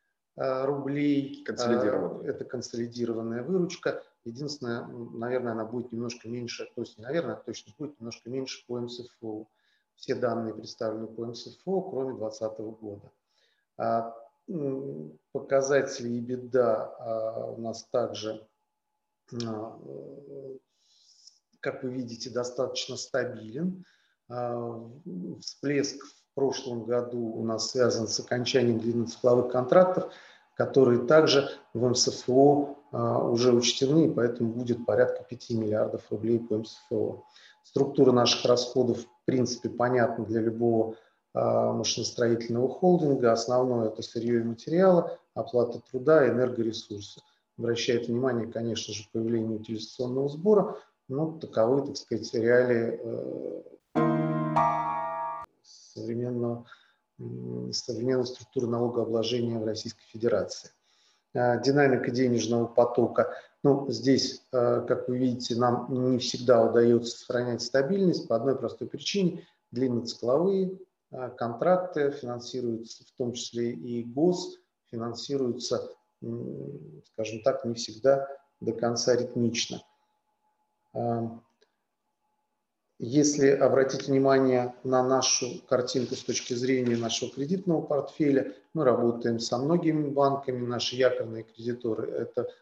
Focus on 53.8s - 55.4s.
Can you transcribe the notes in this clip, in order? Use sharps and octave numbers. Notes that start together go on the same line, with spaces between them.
D#3 A#3 D#4 E4 A#4 C6
E5 F5 G#5 A#5 C#6 D6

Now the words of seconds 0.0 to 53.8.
рублей. Консолидированная. Это консолидированная выручка. Единственное, наверное, она будет немножко меньше, то есть, наверное, точно будет немножко меньше по МСФО. Все данные представлены по МСФО, кроме 2020 года. А, показатели и беда а, у нас также, а, как вы видите, достаточно стабилен. Всплеск в прошлом году у нас связан с окончанием длинноцикловых контрактов, которые также в МСФО уже учтены, поэтому будет порядка 5 миллиардов рублей по МСФО. Структура наших расходов, в принципе, понятна для любого машиностроительного холдинга. Основное это сырье и материалы, оплата труда энергоресурсы. Обращает внимание, конечно же, появление утилизационного сбора, но таковы, так сказать, реалии э,